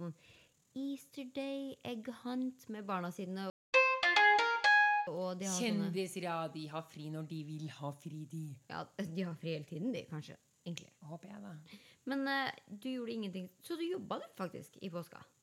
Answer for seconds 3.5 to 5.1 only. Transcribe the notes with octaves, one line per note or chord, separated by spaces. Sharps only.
C5
F4
G#4
A#4
G#5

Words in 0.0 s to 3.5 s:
sånn Easter Day, egg hunt med barna sine.